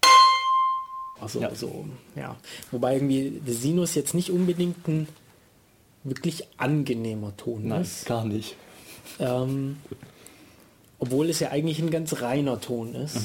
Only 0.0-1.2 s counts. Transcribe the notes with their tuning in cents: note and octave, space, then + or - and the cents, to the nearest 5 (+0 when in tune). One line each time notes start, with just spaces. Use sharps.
C6 +10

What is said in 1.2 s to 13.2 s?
Also, ja. So, ja. Wobei irgendwie der Sinus jetzt nicht unbedingt ein wirklich angenehmer Ton Nein, ist. gar nicht. Ähm, obwohl es ja eigentlich ein ganz reiner Ton ist.